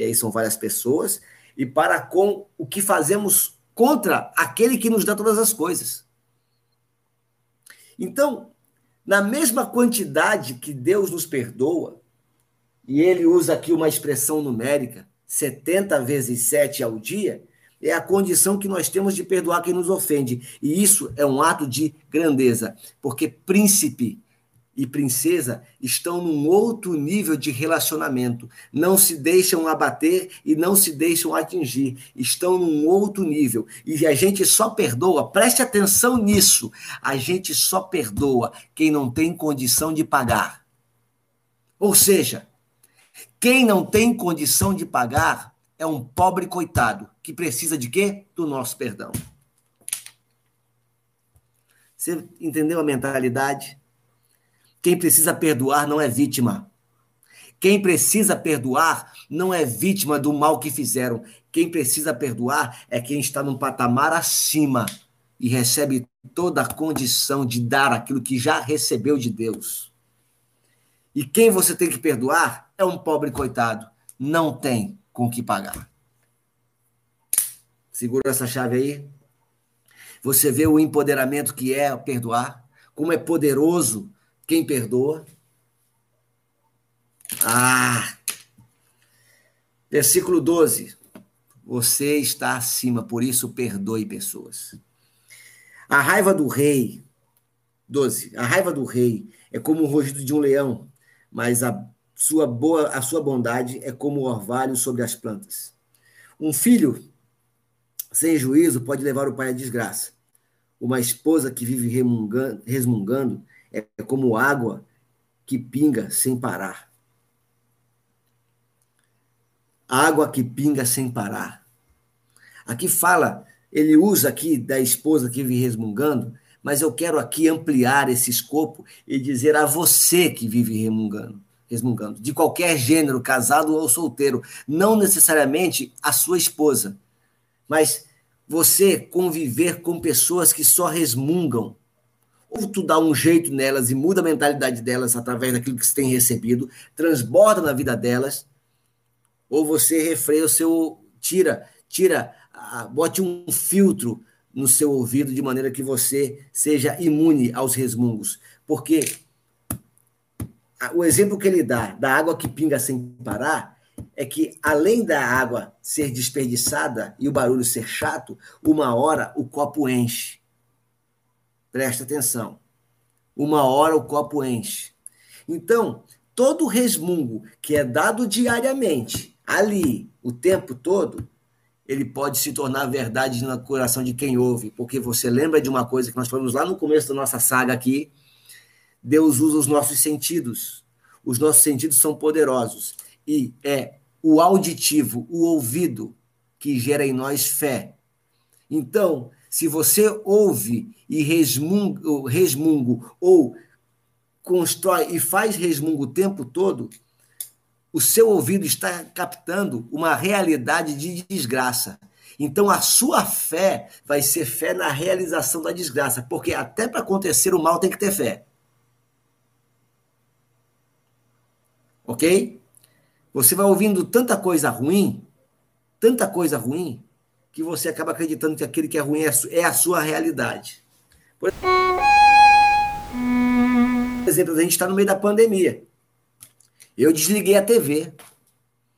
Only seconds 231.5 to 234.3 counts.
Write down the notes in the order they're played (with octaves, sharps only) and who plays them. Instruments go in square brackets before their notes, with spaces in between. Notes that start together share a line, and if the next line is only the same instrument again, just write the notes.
[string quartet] F#4
G#5
B3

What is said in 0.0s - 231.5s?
aí são várias pessoas, e para com o que fazemos contra aquele que nos dá todas as coisas. Então, na mesma quantidade que Deus nos perdoa, e ele usa aqui uma expressão numérica, 70 vezes 7 ao dia, é a condição que nós temos de perdoar quem nos ofende. E isso é um ato de grandeza, porque príncipe e princesa estão num outro nível de relacionamento. Não se deixam abater e não se deixam atingir. Estão num outro nível. E a gente só perdoa, preste atenção nisso. A gente só perdoa quem não tem condição de pagar. Ou seja, quem não tem condição de pagar é um pobre coitado que precisa de quê? Do nosso perdão. Você entendeu a mentalidade? Quem precisa perdoar não é vítima. Quem precisa perdoar não é vítima do mal que fizeram. Quem precisa perdoar é quem está num patamar acima e recebe toda a condição de dar aquilo que já recebeu de Deus. E quem você tem que perdoar é um pobre coitado. Não tem com o que pagar. Segura essa chave aí. Você vê o empoderamento que é perdoar, como é poderoso quem perdoa? Ah! Versículo 12. Você está acima, por isso perdoe pessoas. A raiva do rei, 12. A raiva do rei é como o rugido de um leão, mas a sua boa, a sua bondade é como o orvalho sobre as plantas. Um filho sem juízo pode levar o pai à desgraça. Uma esposa que vive resmungando é como água que pinga sem parar. Água que pinga sem parar. Aqui fala, ele usa aqui da esposa que vive resmungando, mas eu quero aqui ampliar esse escopo e dizer a você que vive remungando, resmungando, de qualquer gênero, casado ou solteiro, não necessariamente a sua esposa, mas você conviver com pessoas que só resmungam, ou tu dá um jeito nelas e muda a mentalidade delas através daquilo que você tem recebido, transborda na vida delas, ou você refreia o seu, tira, tira, bote um filtro no seu ouvido de maneira que você seja imune aos resmungos. Porque o exemplo que ele dá da água que pinga sem parar é que além da água ser desperdiçada e o barulho ser chato, uma hora o copo enche. Presta atenção. Uma hora o copo enche. Então, todo resmungo que é dado diariamente, ali, o tempo todo, ele pode se tornar verdade no coração de quem ouve, porque você lembra de uma coisa que nós falamos lá no começo da nossa saga aqui. Deus usa os nossos sentidos. Os nossos sentidos são poderosos. E é o auditivo, o ouvido, que gera em nós fé. Então, se você ouve e resmungo, resmungo ou constrói e faz resmungo o tempo todo, o seu ouvido está captando uma realidade de desgraça. Então a sua fé vai ser fé na realização da desgraça, porque até para acontecer o mal tem que ter fé. Ok? Você vai ouvindo tanta coisa ruim, tanta coisa ruim, que você acaba acreditando que aquele que é ruim é a sua realidade. Por